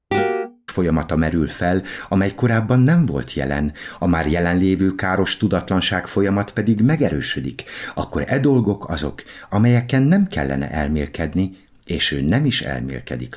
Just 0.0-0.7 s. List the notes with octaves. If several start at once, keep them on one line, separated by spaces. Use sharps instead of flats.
A#3 F#4 G4